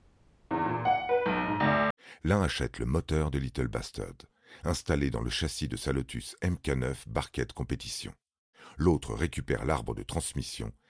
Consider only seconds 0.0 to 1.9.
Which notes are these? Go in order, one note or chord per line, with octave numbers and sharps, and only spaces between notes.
E2
A#2
F#5
B4
B1
G#2
D2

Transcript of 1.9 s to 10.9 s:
L'un achète le moteur de Little Bastard, installé dans le châssis de sa Lotus MK9 Barquette Compétition. L'autre récupère l'arbre de transmission